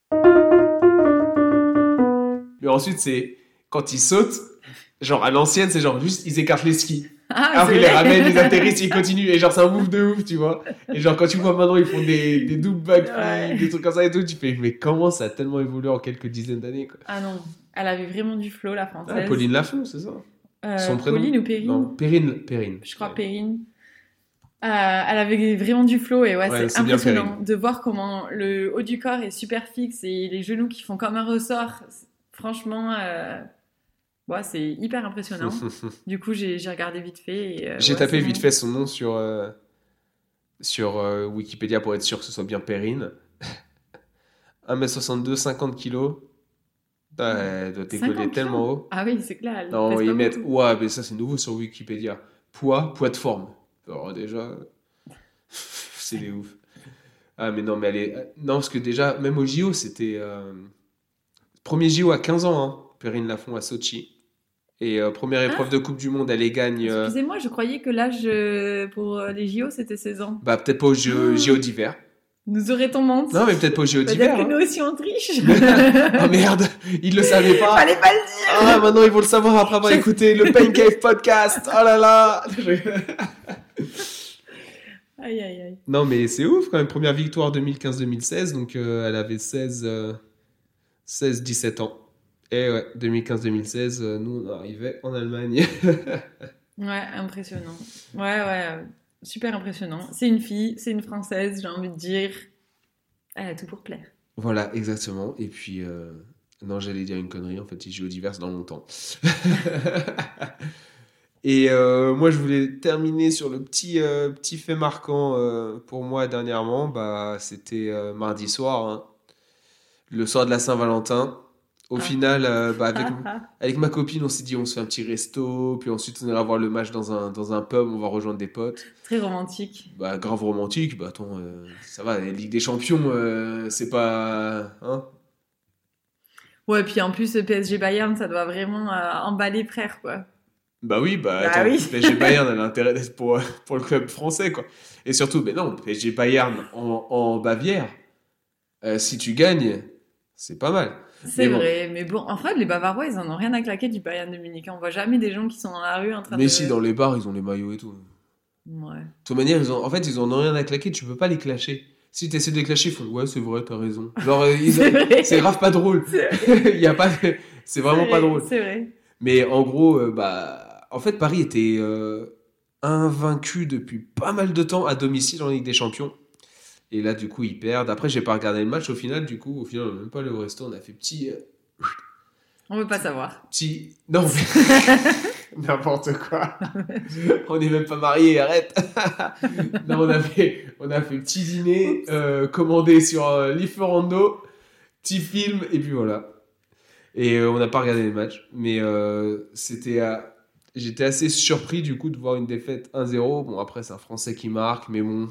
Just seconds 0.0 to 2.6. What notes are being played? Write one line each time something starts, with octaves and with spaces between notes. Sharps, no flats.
D#4
F4
D#4
F4
D#4
F4
D#4
D4
D#4
D4
D4
D4
B3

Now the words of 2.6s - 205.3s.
Mais ensuite, c'est quand ils sautent, genre à l'ancienne, c'est genre juste ils écartent les skis. Ah, c'est ils les ramènent, ils atterrissent, ils continuent. Et genre, c'est un move de ouf, tu vois. Et genre, quand tu vois maintenant, ils font des, des double backflips, Ouais. des trucs comme ça et tout, tu fais, mais comment ça a tellement évolué en quelques dizaines d'années, quoi. Ah non, elle avait vraiment du flow, la française. Ah, Pauline Lafont, c'est ça? Euh, son prénom? Pauline ou Perrine? Non, Perrine. Perrine. Je crois Perrine. Euh, elle avait vraiment du flow et ouais, Ouais, c'est impressionnant de voir comment le haut du corps est super fixe et les genoux qui font comme un ressort. Franchement, euh, ouais, c'est hyper impressionnant. du coup, j'ai regardé vite fait. euh, J'ai ouais, tapé vite bon. fait son nom sur, euh, sur euh, Wikipédia pour être sûr que ce soit bien Perrine. 1m62, 50 kg. Ah, elle doit décoller 50 tellement haut. Ah oui, c'est clair. Non, ils mettent. Ouais, mais ça c'est nouveau sur Wikipédia. Poids, poids de forme. Alors déjà, c'est des ouf. Ah, mais non, mais elle est. Non, parce que déjà, même au JO, c'était. Premier JO à 15 ans, hein, Perrine Lafont à Sochi. Et euh, première épreuve de Coupe du Monde, elle les gagne. euh, Excusez-moi, je croyais que l'âge euh, pour les JO c'était 16 ans. Bah, peut-être pas au JO, Ah. JO d'hiver. Nous aurait-on menti? Non, mais peut-être pas au JO Peut-être d'hiver. que hein. nous aussi on triche. Oh merde, ils le savaient pas. Fallait pas le dire. Ah, maintenant ils vont le savoir après avoir écouté le Pain Cave podcast. Oh là là. Aïe aïe aïe. Non, mais c'est ouf quand même. Première victoire 2015-2016. Donc, euh, elle avait 16, euh, 16, 17 ans. Et ouais, 2015-2016, euh, nous, on arrivait en Allemagne. Ouais, impressionnant. Ouais, ouais, euh, super impressionnant. C'est une fille, c'est une française, j'ai envie de dire. Elle a tout pour plaire. voilà, exactement. Et puis, euh, non, j'allais dire une connerie. En fait, il joue au divers dans longtemps. Et euh, moi, je voulais terminer sur le petit, euh, petit fait marquant euh, pour moi dernièrement. Bah, C'était mardi soir, hein. le soir de la Saint-Valentin. Au Ah. final, euh, bah, avec. Avec ma copine, on s'est dit on se fait un petit resto, puis ensuite on ira voir le match dans un, dans un pub, on va rejoindre des potes. Très romantique. Bah grave romantique, bah attends, euh, ça va, la Ligue des Champions, euh, c'est pas... Hein Ouais, puis en plus, le PSG Bayern, ça doit vraiment emballer frère, quoi. bah oui, bah, Bah attends, oui. PSG Bayern a l'intérêt d'être pour, pour le club français, quoi. Et surtout, mais non, PSG Bayern en, en Bavière, euh, si tu gagnes, c'est pas mal. C'est Mais bon. vrai, mais bon, en fait, les Bavarois, ils en ont rien à claquer du Bayern de Munich. On voit jamais des gens qui sont dans la rue en train Mais de... si, dans les bars, ils ont les maillots et tout. Ouais. De toute manière, ils ont, en fait, ils en ont rien à claquer, tu peux pas les clasher. Si tu essaies de les clasher, ils font ouais, c'est vrai, t'as raison. Genre, C'est grave pas drôle. C'est Il y a pas, c'est vraiment vrai, pas drôle. C'est vrai. Mais en gros, euh, bah, en fait, Paris était euh, invaincu depuis pas mal de temps à domicile en Ligue des Champions. Et là, du coup, ils perdent. Après, j'ai pas regardé le match au final. Du coup, au final, on n'a même pas allé au resto. On a fait petit, euh, On veut pas savoir. petit. Non, mais- n'importe quoi. on n'est même pas mariés. Arrête. non, on a fait, on a fait petit dîner euh, commandé sur euh, Lieferando, petit film et puis voilà. Et euh, on n'a pas regardé les matchs, mais c'était. à- J'étais assez surpris du coup de voir une défaite 1-0. Bon après c'est un Français qui marque, mais bon